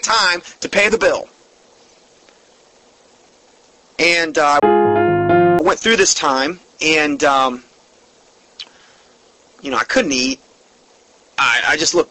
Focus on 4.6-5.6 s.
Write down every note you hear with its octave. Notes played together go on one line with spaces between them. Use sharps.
G#3 F4 G#4
G#2
F4
G#1
F3 F4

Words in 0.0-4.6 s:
time to pay the bill. And uh, I